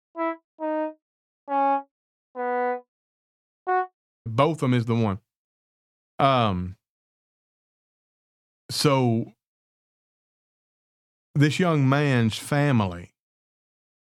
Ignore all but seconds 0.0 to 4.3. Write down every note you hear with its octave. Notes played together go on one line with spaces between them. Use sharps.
E4
D#4
C#4
B3
F#4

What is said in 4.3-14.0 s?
Botham is the one. Um. So, this young man's family